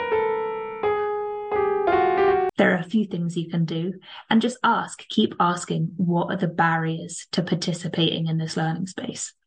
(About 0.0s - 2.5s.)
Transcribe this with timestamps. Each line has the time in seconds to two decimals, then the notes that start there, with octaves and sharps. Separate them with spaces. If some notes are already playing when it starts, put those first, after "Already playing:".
Already playing: A#4 B4
0.12 A4
0.83 G#4
1.52 G#4
1.56 G4
1.87 F4
1.92 F#4
2.18 G4
2.28 F#4